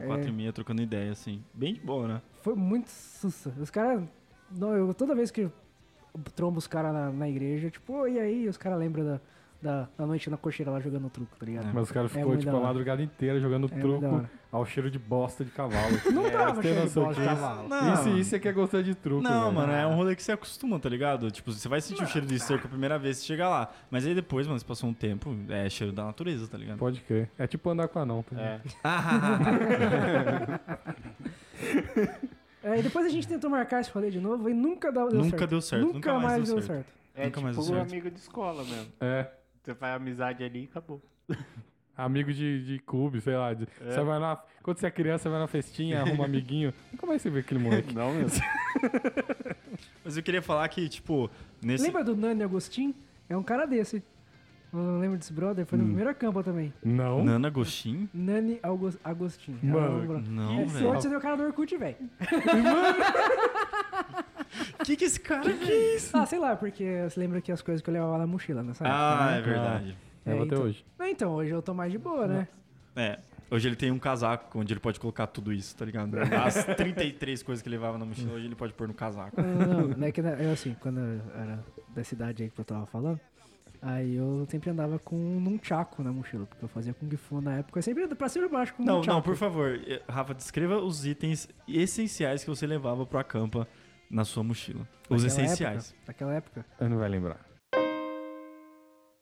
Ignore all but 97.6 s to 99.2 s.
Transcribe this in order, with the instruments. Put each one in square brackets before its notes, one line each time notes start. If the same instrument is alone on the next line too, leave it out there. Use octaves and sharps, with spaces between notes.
[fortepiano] D#4 C5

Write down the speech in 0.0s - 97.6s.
quatro e meia, trocando ideia, assim. Bem de boa, né? Foi muito sussa. Os caras. Toda vez que trombo os caras na, na igreja, tipo, "Ô, e aí? Os caras lembram da, da, da noite na cocheira lá jogando truco, tá ligado? Mas os caras É ficou, muito tipo, a madrugada inteira jogando É truco ao cheiro de bosta de cavalo. Não tem cheio de bosta de cavalo. Não. Isso, isso é que é gostar de truco, Não, velho. mano, é um rolê que você acostuma, tá ligado? Tipo, você vai sentir o cheiro de esterco a primeira vez que você chegar lá. Mas aí depois, mano, você passou um tempo, é cheiro da natureza, tá ligado? Pode crer. É tipo andar com anão, tá É. ligado? É, e depois a gente tentou marcar esse rolê de novo e nunca deu, deu Nunca certo. deu certo, Nunca, mais, deu certo. É Nunca mais tipo deu certo. amigo de escola mesmo. É. Você faz amizade ali e acabou. Amigo de, de clube, sei lá. de- Você vai na, quando você é criança, você vai na festinha, arruma um amiguinho. Nunca mais você vê aquele moleque. Não mesmo. Mas eu queria falar que, tipo, nesse. Lembra do Nani Agostinho? É um cara desse. Eu não lembro desse brother, foi no primeiro campo também. Não? Nana Gostin? Nani August- Agostinho. Mano, É bro- Não, Esse velho. outro você deu o cara do Orkut, velho. Que que esse cara que é isso? Ah, sei lá, porque você lembra que as coisas que eu levava na mochila nessa Ah, é época, né? verdade. É, até então, hoje. Não, então, hoje eu tô mais de boa, né? É. Hoje ele tem um casaco onde ele pode colocar tudo isso, tá ligado? As 33 coisas que ele levava na mochila, hoje ele pode pôr no casaco. Não, não, não. É que, eu, assim, quando eu era da cidade aí que eu tava falando, aí eu sempre andava com um chaco na mochila, porque eu fazia Kung Fu na época, eu sempre andava pra cima e baixo com um Não, nunchaku. não, por favor. eh, Rafa, descreva os itens essenciais que você levava pro acampa na sua mochila. Os Naquela essenciais. Época, naquela época. Eu não vai lembrar.